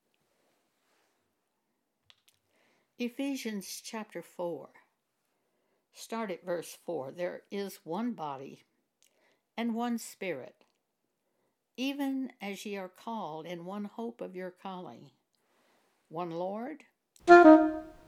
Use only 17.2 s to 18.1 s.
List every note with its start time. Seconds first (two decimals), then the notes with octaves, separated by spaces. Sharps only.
17.30 F4
17.44 D#4